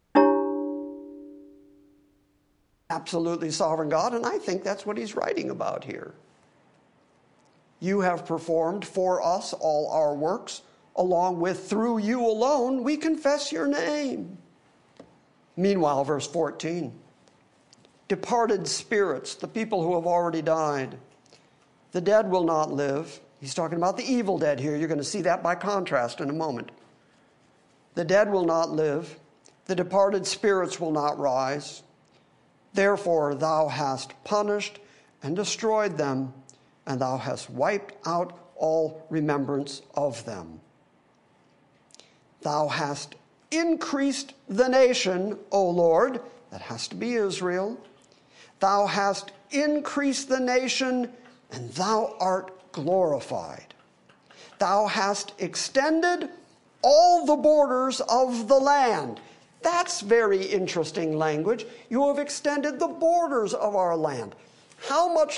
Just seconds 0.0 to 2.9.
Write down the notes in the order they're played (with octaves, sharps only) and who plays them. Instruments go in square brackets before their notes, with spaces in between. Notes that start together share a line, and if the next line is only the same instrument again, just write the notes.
[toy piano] D4 E4 G4 C#5 A#5